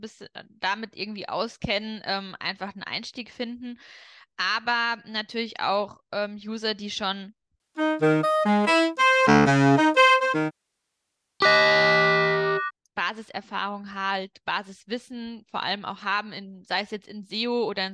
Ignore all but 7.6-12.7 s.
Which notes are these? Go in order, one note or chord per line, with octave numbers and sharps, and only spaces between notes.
D#4
D#3
D#5
G#3
E4
C5
D2
C#3
D#4
C5
C5
D#3
G4 D#5 D6 F#6 A#6 B6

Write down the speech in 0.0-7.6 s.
bis damit irgendwie auskennen, ähm, einfach einen Einstieg finden. Aber natürlich auch ähm, User, die schon